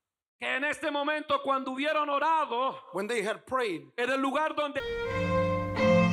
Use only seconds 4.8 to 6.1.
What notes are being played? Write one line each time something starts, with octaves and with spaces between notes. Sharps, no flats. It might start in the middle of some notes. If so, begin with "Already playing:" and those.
Already playing: A#4
G2 F3 C5
A2 F3 C5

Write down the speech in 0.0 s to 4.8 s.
que en este momento cuando hubieron orado, when they had prayed, en el lugar donde